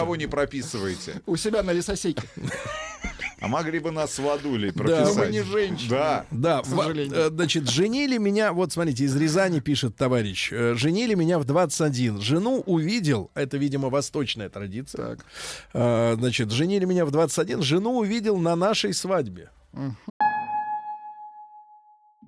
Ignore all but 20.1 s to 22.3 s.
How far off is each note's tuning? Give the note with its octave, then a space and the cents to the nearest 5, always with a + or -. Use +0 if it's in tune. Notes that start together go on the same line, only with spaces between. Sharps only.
G#5 +30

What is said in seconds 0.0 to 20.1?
никого не прописываете. У себя на лесосеке. А могли бы нас с Вадулей Да, прописать. мы не женщины. Да. Да, К сожалению. э, значит, женили меня, вот смотрите, из Рязани пишет товарищ, э, женили меня в 21. Жену увидел, это, видимо, восточная традиция. Э, Значит, женили меня в 21, жену увидел на нашей свадьбе.